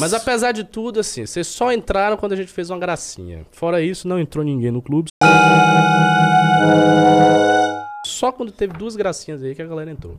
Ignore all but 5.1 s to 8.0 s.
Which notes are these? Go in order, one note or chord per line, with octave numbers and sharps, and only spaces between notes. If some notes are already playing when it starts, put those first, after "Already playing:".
D#3 E3 G3 F#5 G#5 F6 D#7
G#2 D#4 B4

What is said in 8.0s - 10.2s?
Só quando teve duas gracinhas aí que a galera entrou.